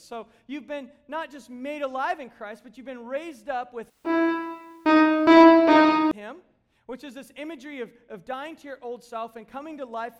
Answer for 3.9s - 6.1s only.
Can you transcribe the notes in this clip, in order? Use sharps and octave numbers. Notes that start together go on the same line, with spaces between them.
E4
D#4
E4
D#4